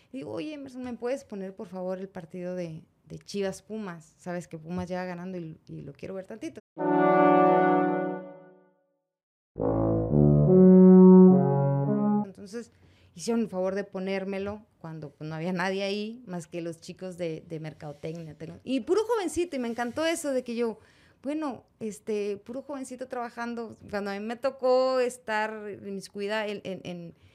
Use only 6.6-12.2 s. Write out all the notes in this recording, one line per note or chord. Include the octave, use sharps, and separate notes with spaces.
E3 F#3 D4
A1
D2
F#3
C#3
G#3